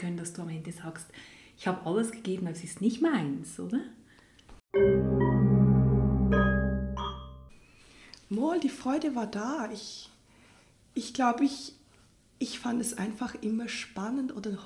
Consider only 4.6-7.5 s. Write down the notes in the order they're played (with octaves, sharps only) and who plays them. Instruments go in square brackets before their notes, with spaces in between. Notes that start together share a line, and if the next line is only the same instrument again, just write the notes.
[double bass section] C2 G3 G#3 [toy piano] G4 C#5
[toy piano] F4
A4 D5 C6
C6 D6 D#6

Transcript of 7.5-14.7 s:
Moll, die Freude war da. Ich, ich glaube, ich, ich fand es einfach immer spannend oder